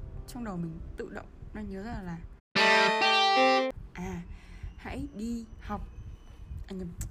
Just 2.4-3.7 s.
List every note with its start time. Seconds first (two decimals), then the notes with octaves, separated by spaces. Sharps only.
2.56 G3 A3 D#5
3.02 G4
3.36 C4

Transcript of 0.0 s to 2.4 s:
trong đầu mình tự động nó nhớ ra là